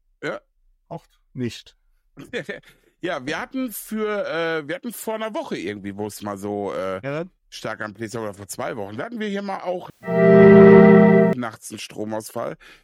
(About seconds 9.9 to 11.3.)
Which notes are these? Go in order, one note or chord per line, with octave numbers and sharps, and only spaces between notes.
B2 F3 G#3 G4 A#4 E5